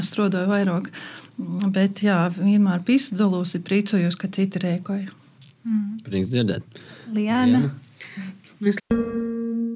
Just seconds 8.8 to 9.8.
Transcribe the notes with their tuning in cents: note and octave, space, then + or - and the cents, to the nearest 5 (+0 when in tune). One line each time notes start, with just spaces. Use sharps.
A#3 -15